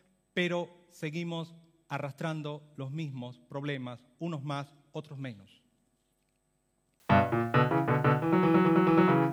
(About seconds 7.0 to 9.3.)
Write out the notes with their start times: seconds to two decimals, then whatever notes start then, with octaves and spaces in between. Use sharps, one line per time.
7.09 G2 B2
7.32 A#2
7.54 B2 D3
7.71 C#3 E3
7.88 B2 D3
8.04 B2 D3
8.22 E3
8.33 F#3
8.43 E3
8.54 F#3
8.65 E3
8.76 F#3
8.87 E3
8.98 F#3
9.08 C#3 E3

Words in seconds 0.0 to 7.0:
pero seguimos arrastrando los mismos problemas, unos más, otros menos.